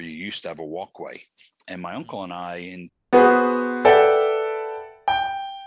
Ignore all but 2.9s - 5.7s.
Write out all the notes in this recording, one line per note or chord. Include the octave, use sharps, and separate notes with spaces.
B3 F#4 G#4 B4 C5
A4 B4 D5 E5 F#5 G5
G5